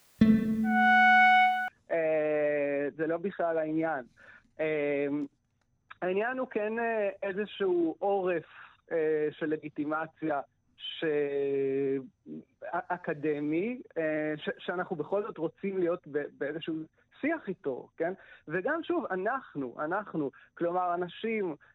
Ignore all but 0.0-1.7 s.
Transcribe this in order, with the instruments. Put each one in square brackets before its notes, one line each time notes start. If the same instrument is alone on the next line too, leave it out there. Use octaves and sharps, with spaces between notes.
[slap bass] A3
[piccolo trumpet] F#5